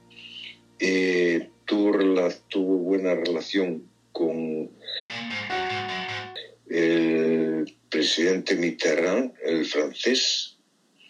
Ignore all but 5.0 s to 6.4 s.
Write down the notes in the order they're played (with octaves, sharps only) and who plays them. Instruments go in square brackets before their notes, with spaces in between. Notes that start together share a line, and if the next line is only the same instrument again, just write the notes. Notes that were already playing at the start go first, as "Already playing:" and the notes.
[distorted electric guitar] A#2
G#2
[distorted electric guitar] F#2 [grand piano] F#4
[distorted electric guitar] G#2
F#2
G#2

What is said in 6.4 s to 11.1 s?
el presidente Mitterrand, el francés,